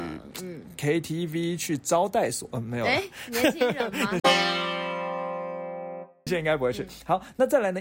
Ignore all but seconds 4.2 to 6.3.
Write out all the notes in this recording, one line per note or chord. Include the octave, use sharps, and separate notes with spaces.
F3 G3 C4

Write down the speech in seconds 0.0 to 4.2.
嗯，KTV、去招待所，嗯，没有年轻人吗 那？